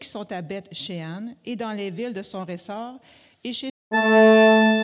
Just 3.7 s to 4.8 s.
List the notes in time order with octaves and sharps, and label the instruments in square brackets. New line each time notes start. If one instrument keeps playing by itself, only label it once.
[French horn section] A3 [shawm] A5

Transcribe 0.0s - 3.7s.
qui sont à Beth-Shean et dans les villes de son ressort, et chez